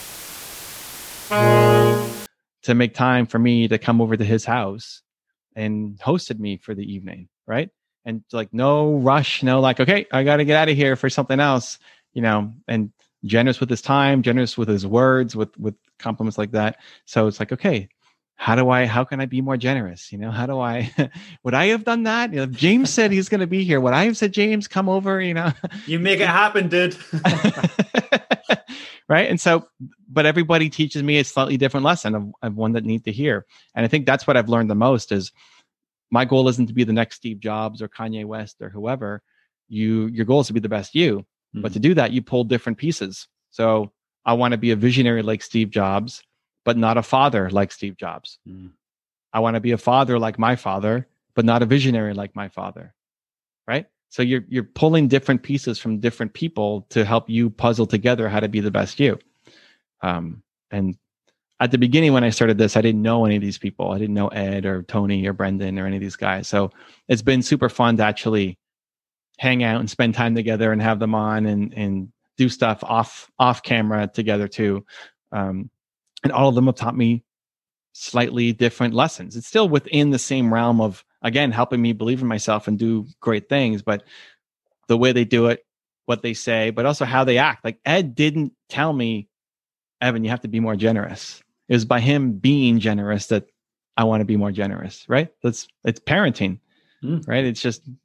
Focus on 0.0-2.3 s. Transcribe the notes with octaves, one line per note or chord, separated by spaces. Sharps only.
A#2 G#3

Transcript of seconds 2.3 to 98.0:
to make time for me to come over to his house and hosted me for the evening. Right. And like no rush, no like, okay, I gotta get out of here for something else, you know, and generous with his time, generous with his words, with with compliments like that. So it's like, okay, how do I, how can I be more generous? You know, how do I, would I have done that? You know, if James said he's going to be here, would I have said, James, come over, you know? You make it happen, dude. right. And so, but everybody teaches me a slightly different lesson of, of one that need to hear. And I think that's what I've learned the most is my goal isn't to be the next Steve Jobs or Kanye West or whoever. you your goal is to be the best you. Mm-hmm. But to do that, you pull different pieces. So I want to be a visionary like Steve Jobs, but not a father like Steve Jobs. Mm-hmm. I want to be a father like my father, but not a visionary like my father. Right? So you're you're pulling different pieces from different people to help you puzzle together how to be the best you. Um, and at the beginning when I started this, I didn't know any of these people. I didn't know Ed or Tony or Brendan or any of these guys. So it's been super fun to actually hang out and spend time together and have them on and and do stuff off off camera together too. Um, and all of them have taught me slightly different lessons. It's still within the same realm of again helping me believe in myself and do great things, but the way they do it, what they say, but also how they act. Like Ed didn't tell me, Evan, you have to be more generous. It was by him being generous that I want to be more generous, right? That's it's parenting, mm. right? It's just